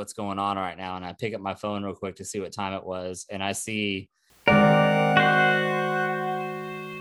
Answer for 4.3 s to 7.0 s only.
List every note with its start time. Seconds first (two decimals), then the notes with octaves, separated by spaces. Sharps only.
4.48 D#3 G#3 C4 A#4 D5 F#5
5.17 F#4 C5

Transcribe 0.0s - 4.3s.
What's going on right now?" And I pick up my phone real quick to see what time it was, and I see,